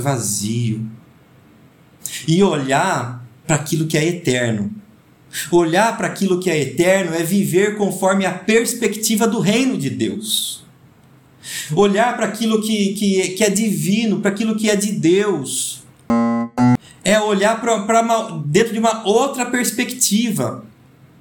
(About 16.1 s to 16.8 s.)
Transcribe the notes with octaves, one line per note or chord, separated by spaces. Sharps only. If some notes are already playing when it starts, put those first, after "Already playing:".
Already playing: A#2
B2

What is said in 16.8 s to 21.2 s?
é olhar para dentro de uma outra perspectiva.